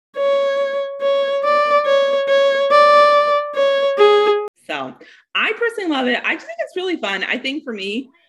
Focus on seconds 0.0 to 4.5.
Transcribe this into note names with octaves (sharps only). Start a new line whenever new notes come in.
C#5
C#5
D5
C#5
C#5
D5
C#5
G#4